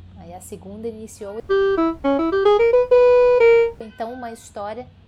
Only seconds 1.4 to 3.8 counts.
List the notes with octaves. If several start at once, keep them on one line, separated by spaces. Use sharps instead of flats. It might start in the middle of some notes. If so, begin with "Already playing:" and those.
G4
E4
C#4
E4
G4
G#4
A#4
B4
B4
A#4